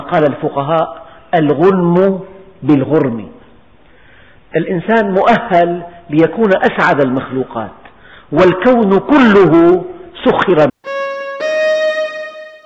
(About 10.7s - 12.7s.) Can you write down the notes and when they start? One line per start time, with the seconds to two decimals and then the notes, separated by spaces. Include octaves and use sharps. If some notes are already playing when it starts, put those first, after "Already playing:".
10.85 C#5
11.41 D#5